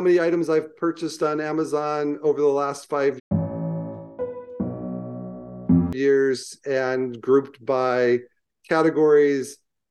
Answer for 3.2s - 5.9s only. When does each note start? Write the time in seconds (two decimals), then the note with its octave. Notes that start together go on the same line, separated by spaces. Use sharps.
3.31 A1
4.19 B4
4.60 B1
5.69 F2